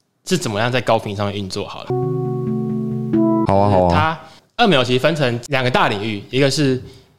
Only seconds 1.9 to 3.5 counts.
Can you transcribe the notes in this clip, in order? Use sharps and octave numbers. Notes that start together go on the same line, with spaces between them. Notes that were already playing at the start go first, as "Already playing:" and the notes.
Already playing: C3 F#4
D#3
A3
A3
A3
C3
A3 E4